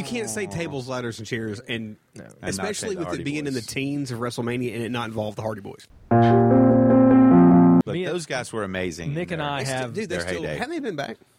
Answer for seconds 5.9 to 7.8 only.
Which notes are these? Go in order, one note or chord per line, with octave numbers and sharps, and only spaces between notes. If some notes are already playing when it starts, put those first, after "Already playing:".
A#2
G4
C4
C4
C4
C4
F3
F3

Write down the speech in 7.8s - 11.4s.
Look, Me and- those guys were amazing. Nick and They're- I They still- have- dude, they're their still heyday. haven't they been back?